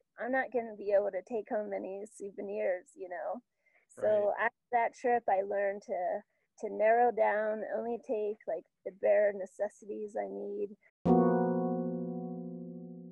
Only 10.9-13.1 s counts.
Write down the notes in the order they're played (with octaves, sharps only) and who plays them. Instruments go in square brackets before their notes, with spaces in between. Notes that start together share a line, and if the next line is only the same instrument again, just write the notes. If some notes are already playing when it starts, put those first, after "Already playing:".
[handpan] F3 A#3 B3 F#4